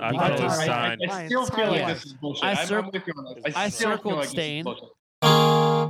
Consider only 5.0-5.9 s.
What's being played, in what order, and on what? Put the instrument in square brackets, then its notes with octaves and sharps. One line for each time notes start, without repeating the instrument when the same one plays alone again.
[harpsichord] D#3 A#3 C#4 F4 G#4